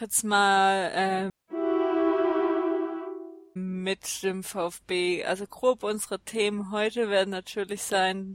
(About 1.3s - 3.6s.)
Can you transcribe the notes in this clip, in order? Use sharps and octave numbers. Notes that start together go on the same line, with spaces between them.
E4 F#4 G4